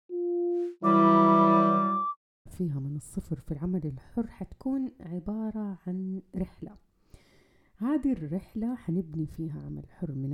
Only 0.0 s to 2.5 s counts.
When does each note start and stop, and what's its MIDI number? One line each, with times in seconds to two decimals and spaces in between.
0.12 0.68 65
0.84 1.81 52
0.84 1.98 54
0.84 1.98 55
0.84 2.02 64
0.84 2.11 86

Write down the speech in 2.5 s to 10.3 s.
فيها من الصفر في العمل الحر حتكون عبارة عن رحلة. هذه الرحلة حنبني فيها عمل حر من